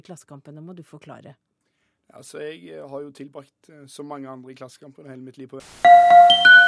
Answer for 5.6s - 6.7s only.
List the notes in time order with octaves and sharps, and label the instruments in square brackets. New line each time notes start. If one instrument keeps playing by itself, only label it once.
[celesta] F5
F5
G7
F#6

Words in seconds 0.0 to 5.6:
i Klassekampen. Nå må du forklare. Altså, jeg har jo tilbrakt så som mange andre i Klassekampen hele mitt liv på